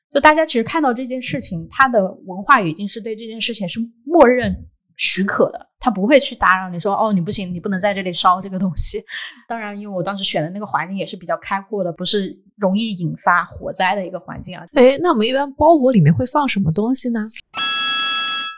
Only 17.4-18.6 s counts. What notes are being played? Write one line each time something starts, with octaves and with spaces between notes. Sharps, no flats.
E6 G#6